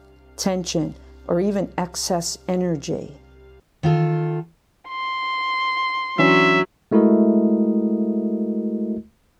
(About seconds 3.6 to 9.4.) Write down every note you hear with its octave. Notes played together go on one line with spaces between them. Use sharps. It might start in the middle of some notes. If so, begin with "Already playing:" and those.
D#3 F4 A4
C6
E3 F#3 C#4 D4 E5
G#3 A3 E4 F#4 A#4 D#5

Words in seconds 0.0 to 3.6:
tension, or even excess energy.